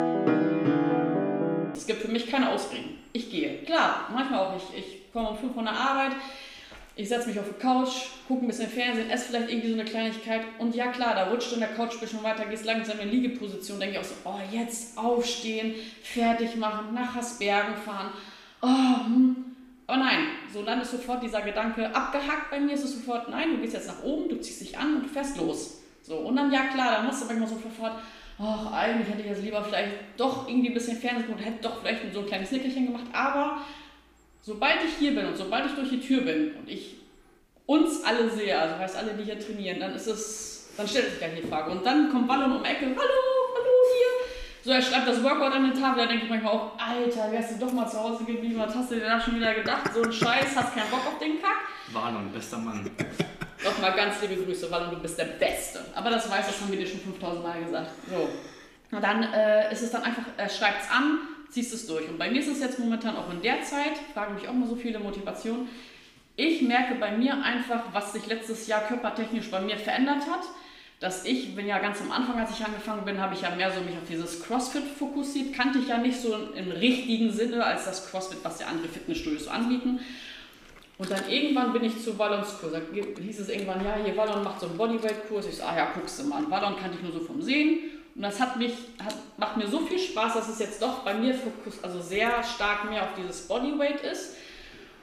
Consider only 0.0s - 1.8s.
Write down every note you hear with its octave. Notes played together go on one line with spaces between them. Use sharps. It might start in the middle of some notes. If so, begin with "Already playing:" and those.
Already playing: E3 B3
G3
D#3
E3
D3 E3
B3
G3
E3